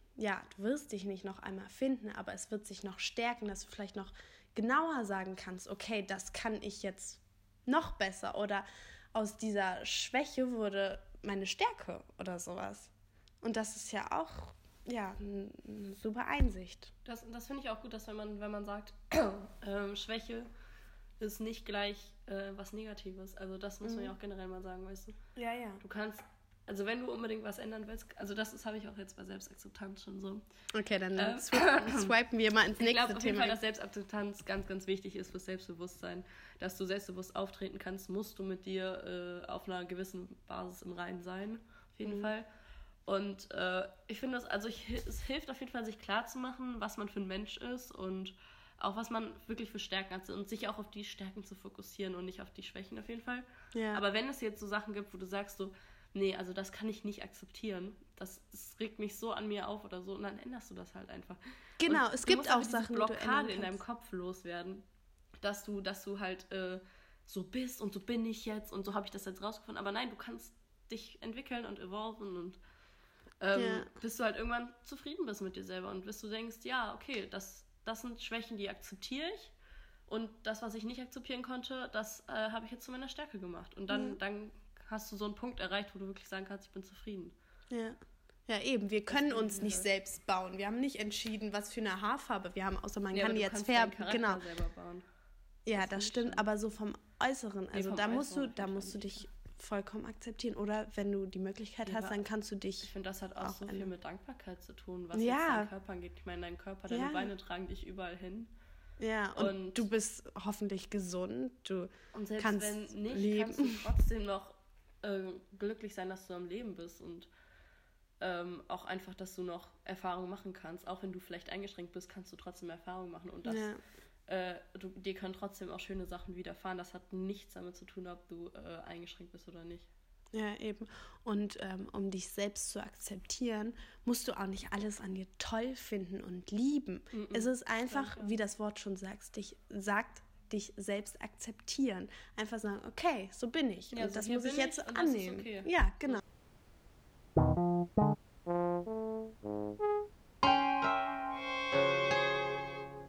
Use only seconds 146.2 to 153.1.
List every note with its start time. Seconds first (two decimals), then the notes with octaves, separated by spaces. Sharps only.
147.37 E2 B2 D#3
147.57 F3
147.97 D3 G#3
148.47 F3
148.87 A3
149.43 G#2
149.80 G#4
150.43 C#4 G5 C6
150.82 A#4 E5
151.35 C5 C#6
151.72 C#3 F3 F#4
152.11 G#4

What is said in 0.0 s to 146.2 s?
ja, du wirst dich nicht noch einmal finden, aber es wird sich noch stärken, dass du vielleicht noch genauer sagen kannst, okay, das kann ich jetzt noch besser oder aus dieser Schwäche wurde meine Stärke oder sowas. Und das ist ja auch ja, eine super Einsicht. Das, das finde ich auch gut, dass wenn man, wenn man sagt, ähm, Schwäche ist nicht gleich äh, was Negatives. Also das muss mhm. man ja auch generell mal sagen, weißt du? Ja, ja. Du kannst, also wenn du unbedingt was ändern willst, also das habe ich auch jetzt bei Selbstakzeptanz schon so. Okay, dann äh, swipen wir mal ins nächste ich glaub, Thema. auf jeden Fall, dass Selbstakzeptanz ganz, ganz wichtig ist fürs Selbstbewusstsein. Dass du selbstbewusst auftreten kannst, musst du mit dir äh, auf einer gewissen Basis im Reinen sein. Auf jeden mhm. Fall. Und äh, ich finde das, also ich, es hilft auf jeden Fall, sich klarzumachen, was man für ein Mensch ist und auch was man wirklich für Stärken hat und sich auch auf die Stärken zu fokussieren und nicht auf die Schwächen auf jeden Fall. Ja. Aber wenn es jetzt so Sachen gibt, wo du sagst so, nee, also das kann ich nicht akzeptieren, das, das regt mich so an mir auf oder so, und dann änderst du das halt einfach. Genau, und es gibt auch Sachen, Blockade in deinem Kopf loswerden, dass du, dass du halt äh, so bist und so bin ich jetzt und so habe ich das jetzt rausgefunden. Aber nein, du kannst dich entwickeln und evolven und ähm, ja. bis du halt irgendwann zufrieden bist mit dir selber und bis du denkst, ja, okay, das, das sind Schwächen, die akzeptiere ich. Und das, was ich nicht akzeptieren konnte, das äh, habe ich jetzt zu meiner Stärke gemacht. Und dann, mhm. dann hast du so einen Punkt erreicht, wo du wirklich sagen kannst, ich bin zufrieden. Ja. Ja, eben. Wir können uns nicht halt. selbst bauen. Wir haben nicht entschieden, was für eine Haarfarbe wir haben, außer man ja, kann die jetzt färben. Genau. Selber bauen. Ja, das, das stimmt. Schön. Aber so vom Äußeren, also nee, da musst du, da musst du dich vollkommen akzeptieren. Oder wenn du die Möglichkeit ja, hast, dann kannst du dich. Ich finde, das hat auch, auch so viel mit Dankbarkeit zu tun, was ja. deinen Körper angeht. Ich meine, dein Körper, deine ja. Beine tragen dich überall hin. Ja, und, und, du bist hoffentlich gesund. Du und selbst kannst wenn nicht, leben. kannst du trotzdem noch äh, glücklich sein, dass du am Leben bist und ähm, auch einfach, dass du noch Erfahrungen machen kannst. Auch wenn du vielleicht eingeschränkt bist, kannst du trotzdem Erfahrungen machen und das ja äh, du, dir können trotzdem auch schöne Sachen widerfahren. Das hat nichts damit zu tun, ob du äh, eingeschränkt bist oder nicht. Ja, eben. Und ähm, um dich selbst zu akzeptieren, musst du auch nicht alles an dir toll finden und lieben. Mm -mm. Es ist einfach, ja, wie das Wort schon sagt, dich, sagt, dich selbst akzeptieren. Einfach sagen, okay, so bin ich. Ja, und so das muss ich jetzt ich annehmen. Okay. Ja, genau.